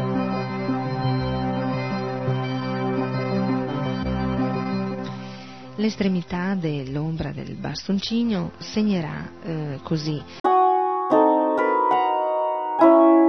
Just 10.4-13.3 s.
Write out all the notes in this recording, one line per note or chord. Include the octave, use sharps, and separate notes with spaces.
F#4 F#5 G#5 D#6
C4 D#4 A4
A#4 B4
F#5 A#5
C#4 E4 G#5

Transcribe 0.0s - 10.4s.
L'estremità dell'ombra del bastoncino segnerà eh, così